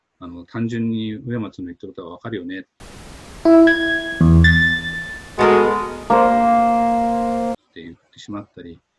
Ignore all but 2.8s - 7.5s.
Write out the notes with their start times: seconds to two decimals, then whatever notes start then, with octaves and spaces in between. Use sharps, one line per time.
3.45 E4
3.67 G#6
4.21 E2
4.44 A6
5.39 G#3 B3 F#4 A4 A#4
6.10 A#3 C5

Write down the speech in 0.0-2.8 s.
あの、単純に上松の言ってることはわかるよねっ